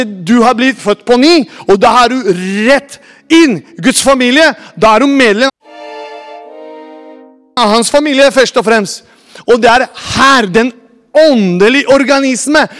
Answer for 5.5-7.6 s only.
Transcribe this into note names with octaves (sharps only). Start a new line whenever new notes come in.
D#4 A4 D5 F5 A5
C4 D#4 A#4